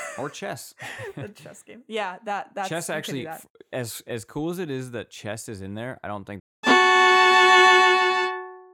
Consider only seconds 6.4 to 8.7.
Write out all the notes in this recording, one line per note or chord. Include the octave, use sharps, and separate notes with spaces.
F#4 A5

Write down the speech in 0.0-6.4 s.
or chess. the chess game. Yeah, that that's chess you could do actually, that. f- as as cool as it is that chess is in there, I don't think